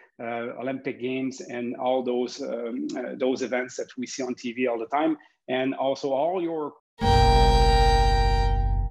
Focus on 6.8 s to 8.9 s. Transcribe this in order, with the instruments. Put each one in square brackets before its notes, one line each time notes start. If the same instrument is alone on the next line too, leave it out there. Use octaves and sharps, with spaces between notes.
[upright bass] F#1 B1 [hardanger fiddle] A#4 G5